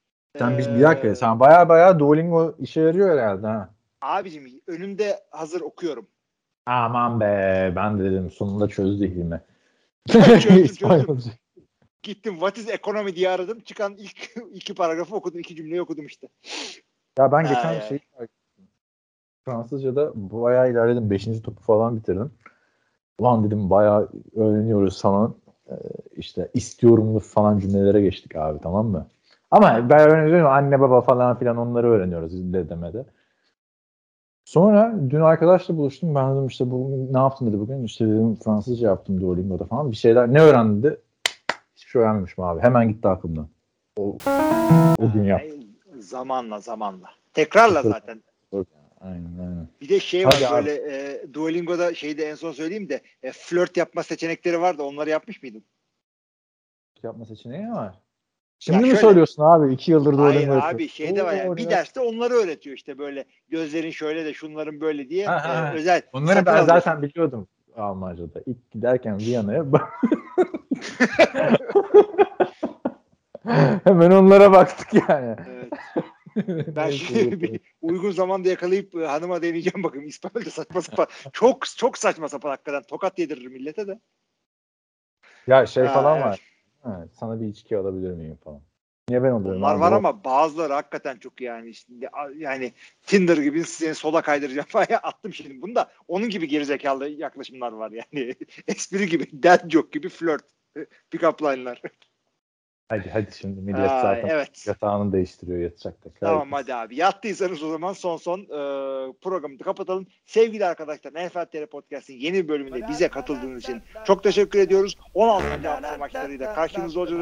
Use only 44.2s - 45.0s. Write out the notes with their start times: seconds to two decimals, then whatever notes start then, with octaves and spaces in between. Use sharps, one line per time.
44.26 C#4
44.39 D#4
44.51 A#3 E4
44.69 E3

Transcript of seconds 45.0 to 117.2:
o gün yaptım. Zamanla zamanla. Tekrarla zaten. Aynen aynen. Bir de şey var Hadi abi. böyle e, Duolingo'da şeyde en son söyleyeyim de e, flört yapma seçenekleri vardı. Onları yapmış mıydın? yapma seçeneği var. Şimdi Ya mi şöyle- söylüyorsun abi? İki yıldır da Hayır öğreniyorum. abi şeyde var yani. Bir derste onları öğretiyor işte böyle gözlerin şöyle de şunların böyle diye Ha, ha, e, ha. özel. Bunları ben alıyorsun. zaten biliyordum Almanca'da. İlk giderken Viyana'ya hemen onlara baktık yani. Evet. Ben şimdi bir uygun zamanda yakalayıp e, hanıma deneyeceğim bakayım. İspanyolca saçma sapan. çok çok saçma sapan hakikaten. Tokat yediririm millete de. ya şey Ha, falan evet. var. Ha, sana bir içki alabilir miyim falan. Niye ben alıyorum? Abi? var ama bazıları hakikaten çok yani şimdi yani Tinder gibi seni sola kaydıracağım falan attım şimdi. Bunda onun gibi gerizekalı yaklaşımlar var yani. Espri gibi, dad joke gibi flört. Pick up line'lar. Hadi hadi şimdi millet Ay, zaten evet. yatağını değiştiriyor yatacak tekrar. Tamam hadi abi. Yattıysanız o zaman son son e, programı da kapatalım. Sevgili arkadaşlar NFL TR Podcast'in yeni bir bölümünde bize katıldığınız için çok teşekkür ediyoruz. 16. hafta maçlarıyla karşınızda olacağız